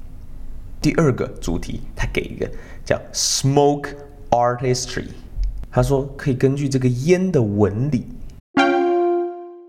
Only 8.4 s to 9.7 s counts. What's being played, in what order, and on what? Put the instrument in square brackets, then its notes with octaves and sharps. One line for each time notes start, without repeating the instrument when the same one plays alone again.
[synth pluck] C#4 F5 G5 [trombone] F4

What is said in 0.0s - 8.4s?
第二个主题，他给一个 叫 Smoke Artistry，他说可以根据这个烟的纹理，